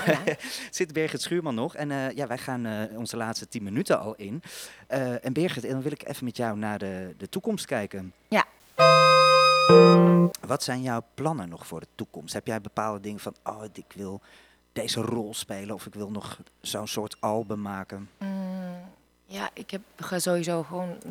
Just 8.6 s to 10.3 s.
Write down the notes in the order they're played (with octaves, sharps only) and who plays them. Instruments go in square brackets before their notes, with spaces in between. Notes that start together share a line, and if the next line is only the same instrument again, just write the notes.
[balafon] D#3 E5 [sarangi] C5 [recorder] D#6
[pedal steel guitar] F3 [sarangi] G3 [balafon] A#4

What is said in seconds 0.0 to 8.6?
ja. zit Birgit Schuurman nog. En eh, ja, wij gaan onze laatste tien minuten al in. En Birgit, dan wil ik even met jou naar de, de toekomst kijken. Ja.